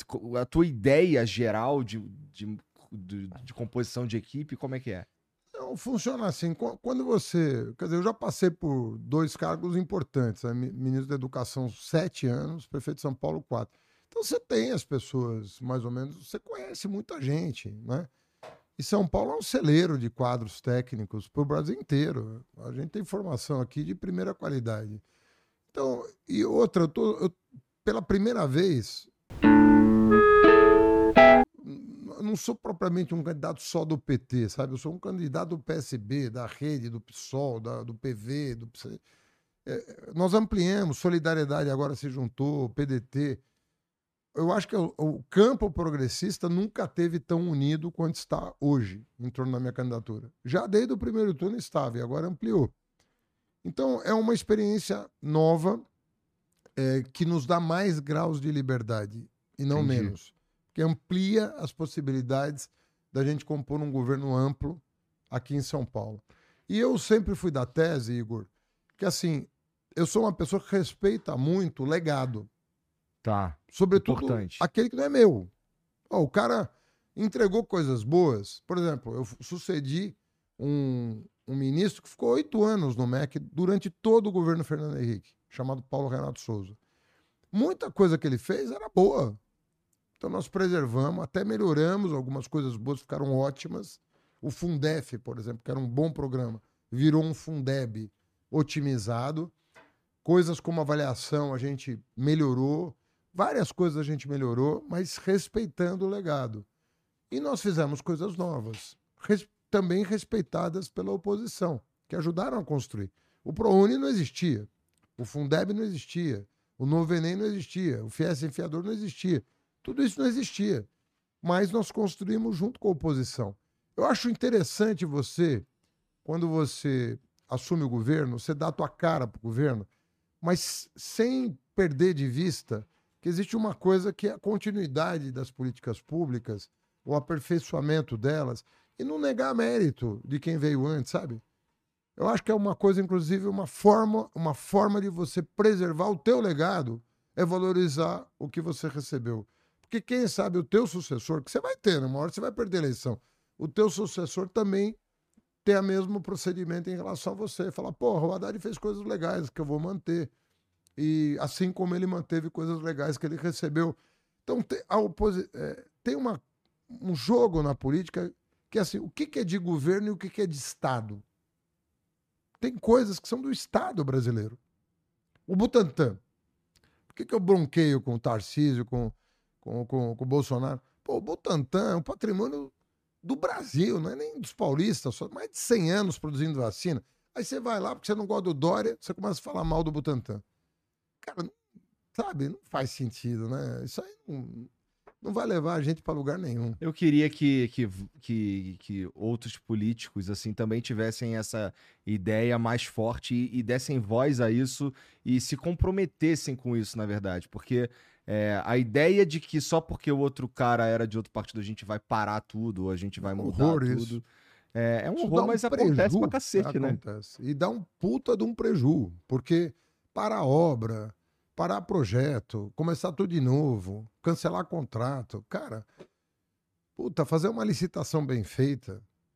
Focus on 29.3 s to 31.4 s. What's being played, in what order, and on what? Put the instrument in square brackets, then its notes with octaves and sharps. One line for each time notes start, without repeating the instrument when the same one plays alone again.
[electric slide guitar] A2 [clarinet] D4
[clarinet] G#4
[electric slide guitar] E4 A4
[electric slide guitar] B3 G#4 G5 [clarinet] E5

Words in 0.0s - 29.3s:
a tua ideia geral de, de, de, de composição de equipe, como é que é? Não, funciona assim. Quando você. Quer dizer, eu já passei por dois cargos importantes: né? ministro da Educação, sete anos, prefeito de São Paulo, quatro. Então você tem as pessoas, mais ou menos, você conhece muita gente, né? E São Paulo é um celeiro de quadros técnicos para o Brasil inteiro. A gente tem formação aqui de primeira qualidade. Então, e outra, eu tô, eu, pela primeira vez,